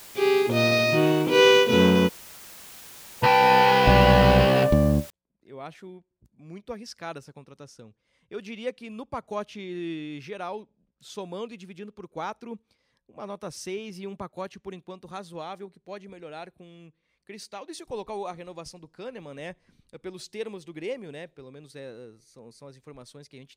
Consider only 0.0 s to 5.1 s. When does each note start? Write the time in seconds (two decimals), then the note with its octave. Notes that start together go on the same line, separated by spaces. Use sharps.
0.16 G4 G#4
0.51 A#2 D#5
0.90 D#3 F#4
1.28 G4 B4
1.69 F#2 A3 B4
3.23 C2 B4 G5 A5
3.87 B1 D5
4.72 D2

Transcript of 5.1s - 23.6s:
eu acho muito arriscada essa contratação. Eu diria que no pacote geral, somando e dividindo por quatro, uma nota 6 e um pacote por enquanto razoável que pode melhorar com Cristaldo. E se eu colocar a renovação do Kahneman, né, pelos termos do Grêmio, né, pelo menos é, são, são as informações que a gente